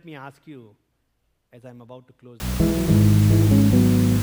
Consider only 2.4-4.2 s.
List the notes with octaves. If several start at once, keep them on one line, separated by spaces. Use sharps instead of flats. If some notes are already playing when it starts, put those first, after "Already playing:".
Already playing: B1
E3 G#3
F#3
G#1 G#2 E3 G#3
E3 G#3
G#3 C#4
F#3 B3